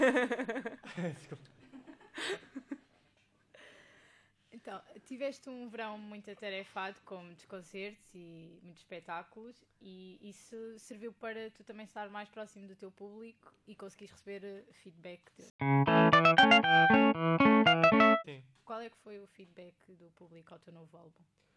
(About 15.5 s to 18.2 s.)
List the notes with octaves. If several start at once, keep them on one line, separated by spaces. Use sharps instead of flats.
C#3
E3 A3 C#4
E3 D5
E5
A3 C#4 G5
F5
E3 G5
A3 C#4
E3
C#4
A3
E3 F5
E5
A3 C#4
E5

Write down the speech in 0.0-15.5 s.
Desculpa. Então, tiveste um verão muito atarefado com muitos concertos e muitos espetáculos e isso serviu para tu também estar mais próximo do teu público e conseguires receber eh, feedback deles.